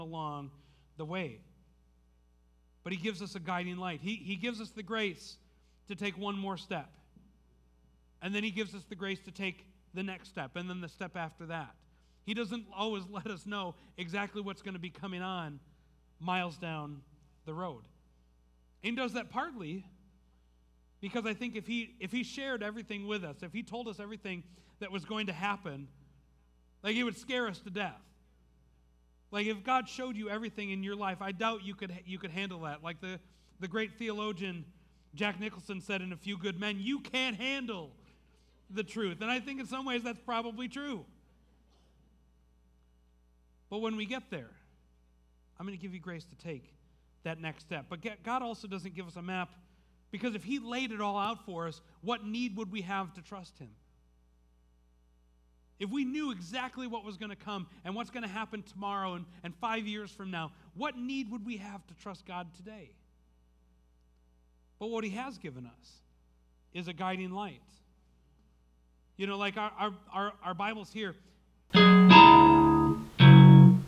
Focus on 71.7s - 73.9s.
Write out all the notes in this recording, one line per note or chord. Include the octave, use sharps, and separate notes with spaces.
F#3 G#4
D2 E4 G#4 A5 A#5
C#3 F#3 E4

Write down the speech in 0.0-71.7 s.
along the way. But He gives us a guiding light. He, he gives us the grace to take one more step. And then He gives us the grace to take the next step, and then the step after that. He doesn't always let us know exactly what's going to be coming on miles down the road. And he does that partly because I think if he if he shared everything with us, if he told us everything that was going to happen, like it would scare us to death. Like if God showed you everything in your life, I doubt you could you could handle that. Like the the great theologian Jack Nicholson said in A Few Good Men, you can't handle the truth. And I think in some ways that's probably true. But when we get there, I'm going to give you grace to take that next step. But God also doesn't give us a map because if He laid it all out for us, what need would we have to trust Him? If we knew exactly what was going to come and what's going to happen tomorrow and, and five years from now, what need would we have to trust God today? But what He has given us is a guiding light. You know, like our, our, our, our Bible's here,